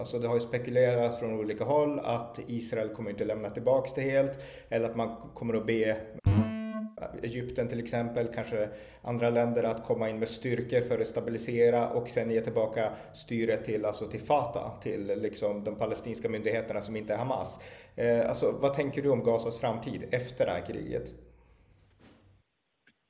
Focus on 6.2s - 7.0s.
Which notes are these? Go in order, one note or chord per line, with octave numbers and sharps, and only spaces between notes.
G2
G#2
A3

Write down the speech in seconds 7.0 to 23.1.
Egypten till exempel, kanske andra länder att komma in med styrkor för att stabilisera och sen ge tillbaka styret till, alltså till Fatah, till liksom de palestinska myndigheterna som inte är Hamas. Eh, alltså vad tänker du om Gazas framtid? Tid efter det här kriget?